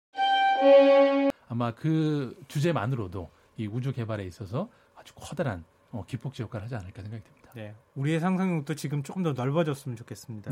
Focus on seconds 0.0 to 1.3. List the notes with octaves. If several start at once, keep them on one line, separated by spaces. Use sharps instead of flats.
G5
C#4